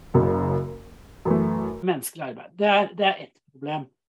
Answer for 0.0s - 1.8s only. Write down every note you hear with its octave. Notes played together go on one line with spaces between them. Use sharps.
F#1 F#2 C#3
F#2 E3 A3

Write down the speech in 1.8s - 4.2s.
menneskelige arbeidet. Det er, det ett problem.